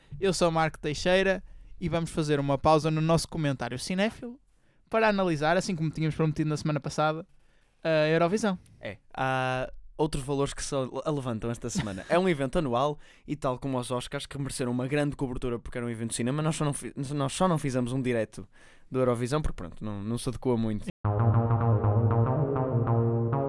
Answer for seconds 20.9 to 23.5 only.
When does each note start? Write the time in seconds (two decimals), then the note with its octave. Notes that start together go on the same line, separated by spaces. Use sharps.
21.04 G#2
21.19 A#2
21.34 A#2
21.50 A#2
21.60 A#2
21.72 G#2
21.84 G#2
21.96 A#2
22.10 A#2
22.26 C3
22.36 D#3
22.42 C#3
22.56 C3
22.72 A#2
22.87 A#2
23.32 C#3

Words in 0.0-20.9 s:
eu sou Marco Teixeira e vamos fazer uma pausa no nosso comentário cinéfilo para analisar, assim como tínhamos prometido na semana passada, a Eurovisão. É, há outros valores que se levantam esta semana. É um evento anual e, tal como os Oscars, que mereceram uma grande cobertura porque era um evento de cinema, nós só não, nós só não fizemos um direto do Eurovisão porque, pronto, não, não se adequa muito.